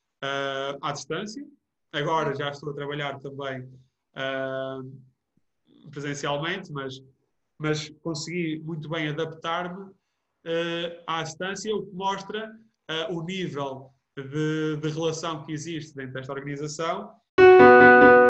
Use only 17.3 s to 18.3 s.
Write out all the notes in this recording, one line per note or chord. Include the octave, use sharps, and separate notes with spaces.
F#4
B3
B3
B3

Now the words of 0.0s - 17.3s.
uh, à distância. Agora já estou a trabalhar também uh, presencialmente, mas, mas consegui muito bem adaptar-me à distância, o que mostra o nível de, de, relação que existe dentro desta organização